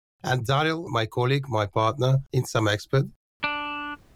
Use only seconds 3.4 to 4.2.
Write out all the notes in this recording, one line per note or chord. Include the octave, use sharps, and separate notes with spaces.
D4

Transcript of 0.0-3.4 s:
And Daryl, my colleague, my partner, in SAMexpert,